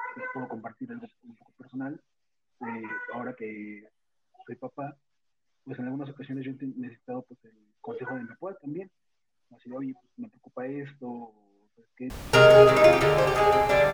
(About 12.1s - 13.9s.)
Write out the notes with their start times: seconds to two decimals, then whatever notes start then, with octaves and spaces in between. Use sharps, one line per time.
12.33 C3 D#3 G#3 A#4
12.50 G#4
12.67 C3 D#3 G#3
12.77 D#4
12.84 F4
12.93 G4
13.01 D3 G#3 A#4
13.18 C5
13.27 G4
13.35 D3 G#3 G#4
13.52 C4
13.69 D3 G3 D4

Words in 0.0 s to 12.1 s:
puedo compartir algo un poco personal. Eh, ahora que soy papá, pues en algunas ocasiones yo he necesitado pues el consejo de mi papá también. Así, oye, pues me preocupa esto, ¿sabes qué?